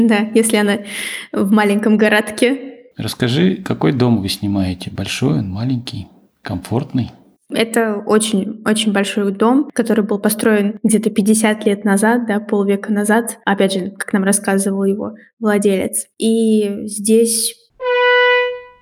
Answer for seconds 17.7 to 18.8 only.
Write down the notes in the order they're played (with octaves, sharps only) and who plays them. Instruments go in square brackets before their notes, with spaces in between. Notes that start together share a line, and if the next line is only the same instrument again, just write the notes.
[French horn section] B4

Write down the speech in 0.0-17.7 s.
Да, если она в маленьком городке. Расскажи, какой дом вы снимаете? Большой он, маленький, комфортный? Это очень-очень большой дом, который был построен где-то 50 лет назад, да, полвека назад. Опять же, как нам рассказывал его владелец. И здесь